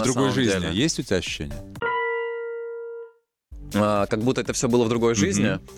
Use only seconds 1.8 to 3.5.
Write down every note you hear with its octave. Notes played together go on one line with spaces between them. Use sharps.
A#4 B5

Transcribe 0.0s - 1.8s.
другой жизни? деле? Есть у тебя ощущение?